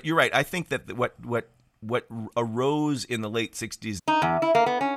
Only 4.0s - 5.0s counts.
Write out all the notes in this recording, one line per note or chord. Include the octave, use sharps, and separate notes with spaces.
D#4
E2
E4
A#3
B3
C#4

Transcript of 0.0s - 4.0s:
you're right. I think that what what what arose in the late '60s